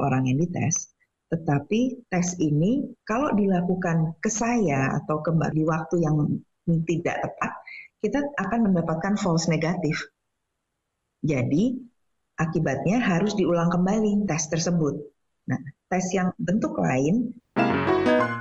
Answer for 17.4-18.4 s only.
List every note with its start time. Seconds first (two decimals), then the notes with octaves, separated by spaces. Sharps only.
17.56 C3 G#3 A#3 E4 F5 E7
17.70 F#2 C#3
17.86 G1 E4 F#4
18.06 B3 D#4 D#5 G#6
18.19 A#2 C6 F#6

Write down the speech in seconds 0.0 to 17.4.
orang yang dites, tetapi tes ini kalau dilakukan ke saya atau kembali waktu yang tidak tepat, kita akan mendapatkan false negatif. Jadi Akibatnya harus diulang kembali tes tersebut. Nah, tes yang bentuk lain,